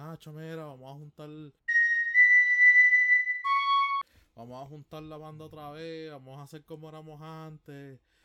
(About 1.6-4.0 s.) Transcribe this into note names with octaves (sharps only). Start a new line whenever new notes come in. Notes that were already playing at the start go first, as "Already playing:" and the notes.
A#6
B6
C#6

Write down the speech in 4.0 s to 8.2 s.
vamos a juntar la banda otra vez, vamos a hacer como éramos antes,